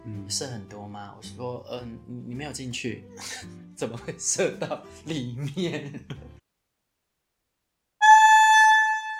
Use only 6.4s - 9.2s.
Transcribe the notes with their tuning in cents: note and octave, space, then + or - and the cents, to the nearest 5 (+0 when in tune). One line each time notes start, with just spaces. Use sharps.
A5 -15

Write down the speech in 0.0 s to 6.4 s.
嗯射很多吗？我说，嗯、呃，你你没有进去，怎么会射到里面？